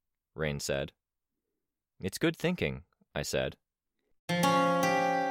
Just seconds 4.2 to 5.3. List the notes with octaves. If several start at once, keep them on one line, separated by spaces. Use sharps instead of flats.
F3
C#4
G4